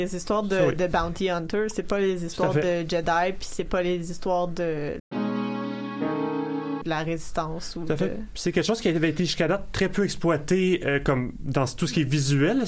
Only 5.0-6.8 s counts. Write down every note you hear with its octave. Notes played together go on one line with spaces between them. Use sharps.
B2 G#3 C#4 D#4
D#3 A3 D#4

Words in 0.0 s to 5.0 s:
les histoires de, Ça, oui. de bounty hunter c'est pas les histoires de Jedi puis c'est pas les histoires de,